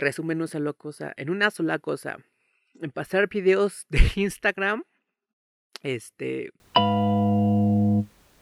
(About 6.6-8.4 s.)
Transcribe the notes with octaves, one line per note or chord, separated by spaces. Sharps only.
G#2 B4 F5 B5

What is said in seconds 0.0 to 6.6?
resume en una sola cosa, en una sola cosa, en pasar videos de Instagram, este,